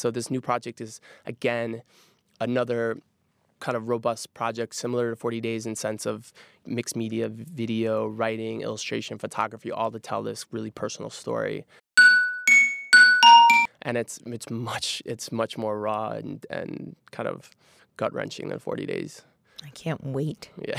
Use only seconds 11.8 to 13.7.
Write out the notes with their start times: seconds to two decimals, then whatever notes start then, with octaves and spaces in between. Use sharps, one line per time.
11.97 F#6
12.47 C#7
12.93 F#6
13.23 A#5
13.50 D7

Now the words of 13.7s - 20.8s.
And it's it's much it's much more raw and, and kind of gut wrenching than 40 Days. I can't wait yeah.